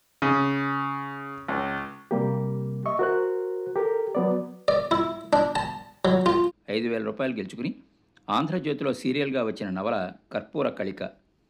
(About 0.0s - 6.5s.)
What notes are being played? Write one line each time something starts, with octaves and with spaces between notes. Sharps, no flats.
C#3
C#2
C3 G3 A#3 G4
D#5 E5 C#6
F#4 A#4 C5 F#6
G4 A4 A#4
F#3 B3 D5
D5
E4
D4
A5
F#3
F4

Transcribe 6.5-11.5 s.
ఐదు వేల రూపాయలు గెలుచుకుని ఆంధ్రజ్యోతిలో సీరియల్గా వచ్చిన నవల కర్పూర కళిక.